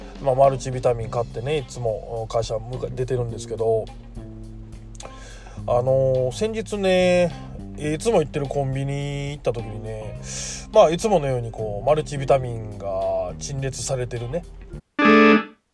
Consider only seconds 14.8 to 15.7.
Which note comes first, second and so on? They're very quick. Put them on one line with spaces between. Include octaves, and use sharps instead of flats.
D4 G#4 A3